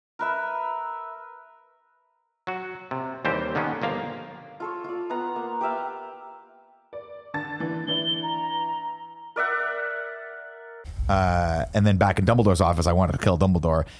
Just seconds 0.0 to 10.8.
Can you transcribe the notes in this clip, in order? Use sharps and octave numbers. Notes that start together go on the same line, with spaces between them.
A#4 B4 E5
F#3 F#4
C3
D#2 E3 G3 C4 G4 C5
D3 D#3 A#3 B3 C#4
G1 F3 A#3 F5
F4 A4 C#5
F4 D5
B3 F4 F#5 A#5
A#3
G4 B4 E5 F5
D5
D3 A5 A6
D3 E3
E3 D4 E4 G7
A#5
A#4 D5 E5 F#5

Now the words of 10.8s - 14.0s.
Uh, and then back in Dumbledore's office, I wanted to kill Dumbledore.